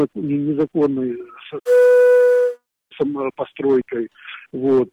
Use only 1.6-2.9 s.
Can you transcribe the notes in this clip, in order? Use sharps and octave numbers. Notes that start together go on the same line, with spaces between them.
B4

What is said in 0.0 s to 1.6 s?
незаконной